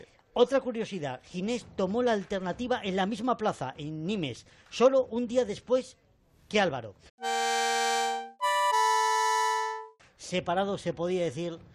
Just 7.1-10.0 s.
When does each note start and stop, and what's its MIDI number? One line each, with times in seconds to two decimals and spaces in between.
7.21 8.30 58
7.21 8.30 79
8.42 8.69 74
8.42 8.69 83
8.72 9.89 69
8.72 9.89 83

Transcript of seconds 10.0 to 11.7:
Separado se podía decir